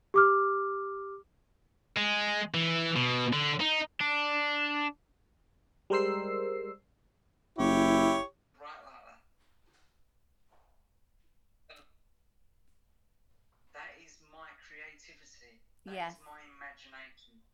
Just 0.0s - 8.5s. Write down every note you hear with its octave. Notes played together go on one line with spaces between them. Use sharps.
G4 D6 F6
G#3
E3
B2
D3
D#4
D4
G3 G#3 A#4 C5 E6 C7
F#1 E4 G4 C#5